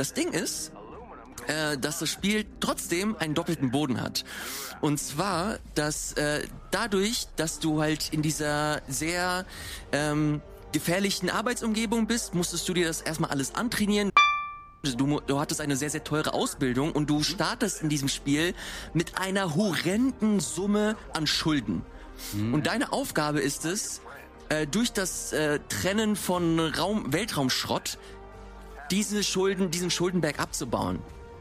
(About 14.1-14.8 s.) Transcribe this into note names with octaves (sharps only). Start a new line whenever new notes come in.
D6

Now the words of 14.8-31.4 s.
Du, du hattest eine sehr, sehr teure Ausbildung und du startest in diesem Spiel mit einer horrenden Summe an Schulden. Und deine Aufgabe ist es, äh, durch das äh, Trennen von Raum, Weltraumschrott diese Schulden, diesen Schuldenberg abzubauen.